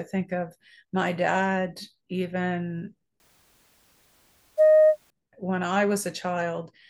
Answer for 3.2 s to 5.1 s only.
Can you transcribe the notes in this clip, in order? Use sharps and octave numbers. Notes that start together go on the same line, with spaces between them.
D#5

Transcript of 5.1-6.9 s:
when I was a child,